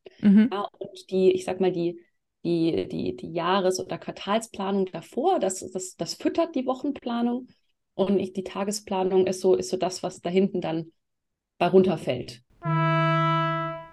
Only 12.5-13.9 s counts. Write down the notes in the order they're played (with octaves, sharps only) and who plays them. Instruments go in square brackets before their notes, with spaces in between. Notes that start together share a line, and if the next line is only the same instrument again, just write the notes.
[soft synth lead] D#3 [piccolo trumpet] E4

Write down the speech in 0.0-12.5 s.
Mhm. Ja, und die, ich sag mal, die, die, die, die Jahres- oder Quartalsplanung davor, das, das, das füttert die Wochenplanung. Und ich, die Tagesplanung ist so, ist so das, was da hinten dann bei runterfällt.